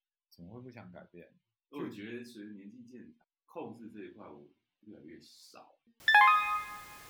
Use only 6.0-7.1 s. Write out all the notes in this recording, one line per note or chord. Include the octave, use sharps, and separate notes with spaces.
A6
G#5
C6
D#6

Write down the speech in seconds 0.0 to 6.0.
怎么会不想改变？我觉得随着年纪渐长，控制这一块我越来越少，